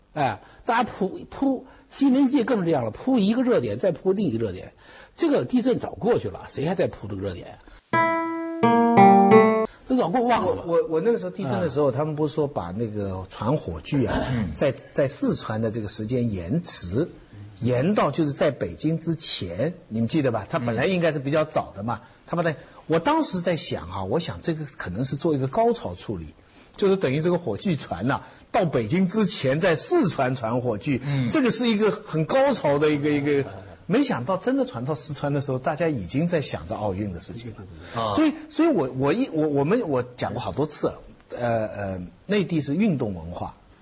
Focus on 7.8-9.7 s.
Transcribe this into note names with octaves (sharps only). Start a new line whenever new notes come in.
E4
A#3
G3
A3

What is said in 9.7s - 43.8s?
这早过忘了。我我那个时候地震的时候，他们不是说把那个传火炬啊，在在四川的这个时间延迟，延到就是在北京之前，你们记得吧？他本来应该是比较早的嘛。他把它，我当时在想啊，我想这个可能是做一个高潮处理。就是等于这个火炬船呐，到北京之前在四川传火炬，嗯，这个是一个很高潮的一个一个，没想到真的传到四川的时候，大家已经在想着奥运的事情了。所以，所以我我一我我们我讲过好多次，呃呃，内地是运动文化，